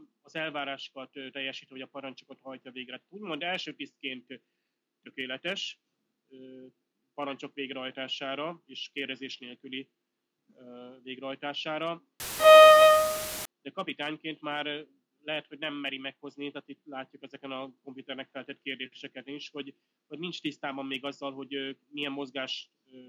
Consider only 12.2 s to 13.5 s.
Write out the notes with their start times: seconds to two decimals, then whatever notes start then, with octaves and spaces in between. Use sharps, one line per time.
12.42 D#5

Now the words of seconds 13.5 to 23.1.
de kapitányként már lehet, hogy nem meri meghozni, tehát itt látjuk ezeken a komputernek feltett kérdéseket is, hogy, hogy nincs tisztában még azzal, hogy milyen mozgás